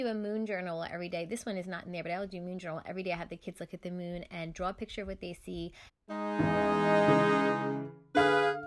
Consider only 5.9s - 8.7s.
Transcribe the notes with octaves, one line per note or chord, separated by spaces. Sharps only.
G#3 D#4
A1 E2
C#3 E3
D3 G#4 B4 F5 F6